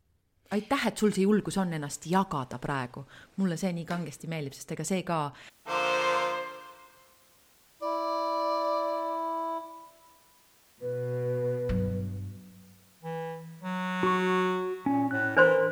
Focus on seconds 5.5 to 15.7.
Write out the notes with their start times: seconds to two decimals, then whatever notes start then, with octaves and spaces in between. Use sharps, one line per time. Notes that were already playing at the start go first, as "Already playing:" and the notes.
5.68 D3 F3 A#3 C5
7.82 E4 D5
10.82 B2 B4
11.69 G2 F#3
13.03 E3
13.62 F#3
14.03 F#4 C#6
14.86 A#2 C#4
15.11 A2 F#6
15.37 E3 D4 A#4 C5 C6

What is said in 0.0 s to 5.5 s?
aitäh, et sul see julgus on ennast jagada praegu. mulle see nii kangesti meeldib, sest ega see ka,